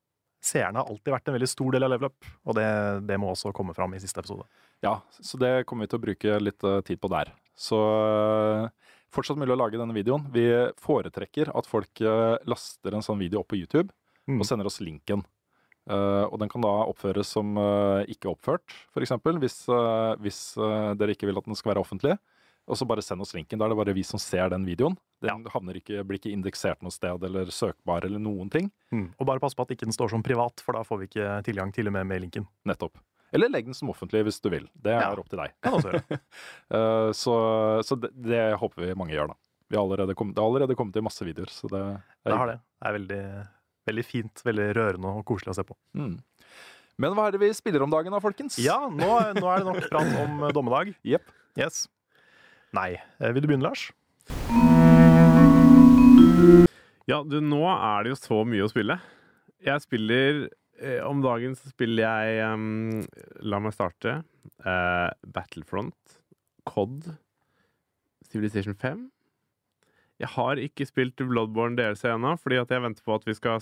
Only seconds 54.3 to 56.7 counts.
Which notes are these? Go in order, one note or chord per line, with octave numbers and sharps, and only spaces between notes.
A#3
E3 B3
C#4
B3
B3
B3
F3 E4
F4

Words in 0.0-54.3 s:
seerne har alltid vært en veldig stor del av Level Up, og det, det må også komme fram i siste episode. Ja, så det kommer vi til å bruke litt eh, tid på der. Så eh, fortsatt mulig å lage denne videoen. Vi foretrekker at folk eh, laster en sånn video opp på YouTube Mm. og sender oss linken. Eh, og den kan da oppføres som uh, ikke oppført, f.eks. Hvis, uh, hvis dere ikke vil at den skal være offentlig. Og så bare send oss linken. Da er det bare vi som ser den videoen. Den havner ikke, blir ikke indeksert noe sted eller søkbar eller noen ting. Og bare pass på at ikke den står som privat, for da får vi ikke tilgang til og med med linken. Nettopp. Eller legg den som offentlig hvis du vil. Det er Ja. opp til deg. Så så det, det håper vi mange gjør, da. Vi har allerede kommet, det har allerede kommet til masse videoer, så det, Det har det. Det er veldig, Veldig fint, veldig rørende og koselig å se på. Mm. Men hva er det vi spiller om dagen da, folkens? Ja, nå, nå er det nok prat om eh, dommedag. Jepp. Yes. Nei. Eh, Vil du begynne, Lars?